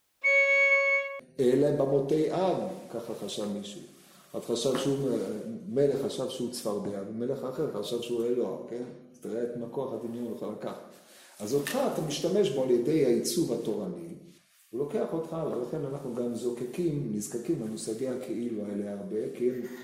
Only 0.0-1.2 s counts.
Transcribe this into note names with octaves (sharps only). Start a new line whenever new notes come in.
C#5 C#7